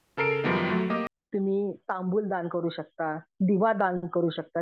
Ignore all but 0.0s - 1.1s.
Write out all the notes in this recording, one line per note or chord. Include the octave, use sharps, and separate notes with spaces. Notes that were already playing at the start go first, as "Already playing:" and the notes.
C#3 A4 A#4 C7 D7
F#2 D#3 F3 G3 B3 D#4
F#3 A3
A#3 G4 D#5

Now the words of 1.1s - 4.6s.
तुम्ही तांबूल दान करू शकता दिवा दान करू शकता.